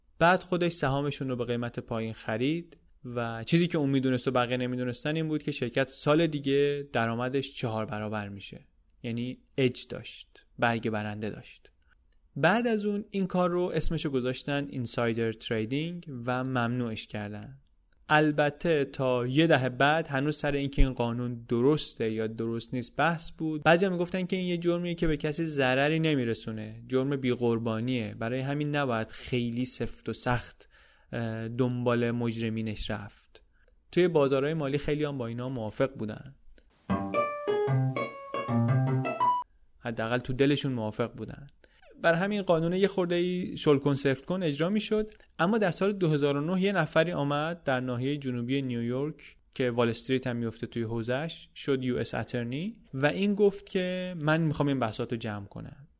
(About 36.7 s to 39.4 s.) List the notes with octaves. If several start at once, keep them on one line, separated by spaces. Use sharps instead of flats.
G2
D5
G#4
C3
C#5
C#5
A#2
C3
C3
E5
B5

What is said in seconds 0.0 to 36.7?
بعد خودش سهامشون رو به قیمت پایین خرید و چیزی که اون می‌دونست و بقیه نمی‌دونستن این بود که شرکت سال دیگه درآمدش چهار برابر میشه. یعنی اج داشت برگ برنده داشت. بعد از اون این کار رو اسمشو گذاشتن اینسایدر تریدینگ و ممنوعش کردن. البته تا یه دهه بعد هنوز سر اینکه این قانون درسته یا درست نیست بحث بود بعضی می‌گفتن که این یه جرمیه که به کسی ضرری نمیرسونه. جرم بی قربانیه برای همین نباید خیلی سفت و سخت دنبال مجرمینش رفت. توی بازارهای مالی خیلی هم با اینا موافق بودن.